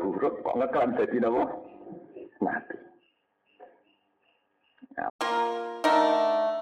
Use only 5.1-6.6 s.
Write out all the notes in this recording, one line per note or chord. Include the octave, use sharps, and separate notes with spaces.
A#3 F4 A#4
D3 A3 D#4 A#4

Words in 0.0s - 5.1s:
huruf kok ngeklan dadi napa? Nabi. Nah,